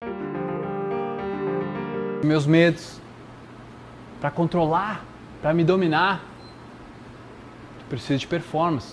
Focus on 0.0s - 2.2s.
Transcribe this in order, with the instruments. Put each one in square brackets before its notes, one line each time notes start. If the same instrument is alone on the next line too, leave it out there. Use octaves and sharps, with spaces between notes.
[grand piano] A#3
[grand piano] G3 [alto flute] F4
[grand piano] D3
[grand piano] F3 [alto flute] G4
[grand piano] F3
[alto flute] A#4
[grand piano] G3 [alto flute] G4
[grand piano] A#3
G3
D3
F3
G3
[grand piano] A#3 [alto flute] A#4
[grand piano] G3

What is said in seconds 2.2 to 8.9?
meus medos, para controlar, para me dominar. Tu precisa de performance,